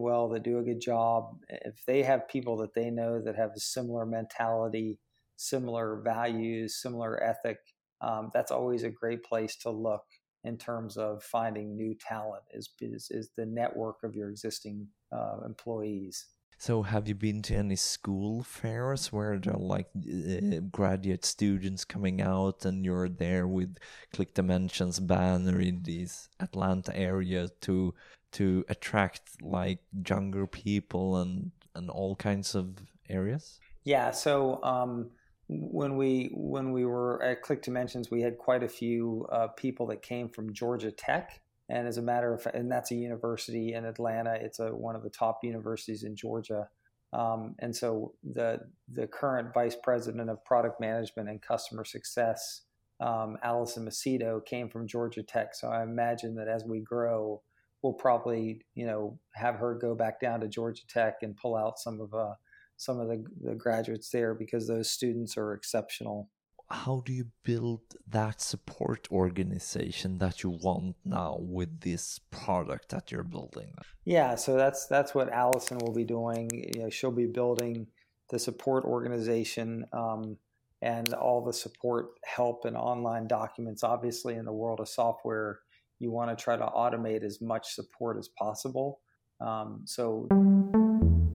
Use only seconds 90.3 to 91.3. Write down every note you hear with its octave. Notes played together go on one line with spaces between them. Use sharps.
G3
A3
E2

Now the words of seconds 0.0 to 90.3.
well, that do a good job, if they have people that they know that have a similar mentality, similar values, similar ethic, um, that's always a great place to look in terms of finding new talent is, is, is the network of your existing uh, employees. So, have you been to any school fairs where there are like uh, graduate students coming out, and you're there with Click Dimensions banner in this Atlanta area to to attract like younger people and and all kinds of areas? Yeah. So, um, when we when we were at Click Dimensions, we had quite a few uh, people that came from Georgia Tech, and as a matter of fact, and that's a university in Atlanta. It's a one of the top universities in Georgia. Um, and so the the current vice president of product management and customer success, um, Allison Macedo, came from Georgia Tech. So I imagine that as we grow, we'll probably you know have her go back down to Georgia Tech and pull out some of uh, some of the, the graduates there because those students are exceptional. How do you build that support organization that you want now with this product that you're building? Yeah, so that's that's what Allison will be doing. You know, she'll be building the support organization um, and all the support help and online documents. Obviously, in the world of software, you want to try to automate as much support as possible. Um, so